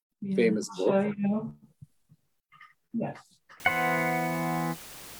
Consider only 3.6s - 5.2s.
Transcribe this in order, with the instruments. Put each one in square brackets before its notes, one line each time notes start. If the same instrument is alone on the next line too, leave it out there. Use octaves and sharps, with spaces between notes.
[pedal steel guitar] E3 B3 C5 F#5